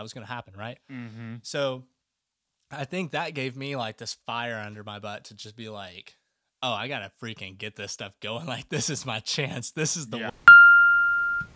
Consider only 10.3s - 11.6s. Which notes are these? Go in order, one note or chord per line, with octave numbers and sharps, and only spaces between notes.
F6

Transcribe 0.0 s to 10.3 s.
was going to happen right Mhm. so I think that gave me like this fire under my butt to just be like, oh, I gotta freaking get this stuff going. Like this is my chance. This is the Yeah.